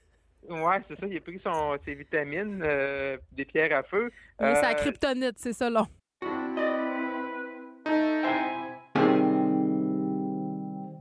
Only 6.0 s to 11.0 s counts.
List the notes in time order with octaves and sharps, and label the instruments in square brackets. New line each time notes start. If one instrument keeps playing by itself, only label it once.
[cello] C4 E4 [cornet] D4 [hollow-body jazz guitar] F#4
[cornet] B4 [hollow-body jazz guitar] D5 D#5
[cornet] A3 [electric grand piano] D#4
[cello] C3 E4 [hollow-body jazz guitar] C5 E5 G5 [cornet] G#5
[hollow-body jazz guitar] C3 D#3 G3 C4 G#4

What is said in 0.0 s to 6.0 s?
Ouais, c'est ça. Il a pris son, ses vitamines, euh, des pierres à feu. Oui, c'est la kryptonite, c'est ça, long.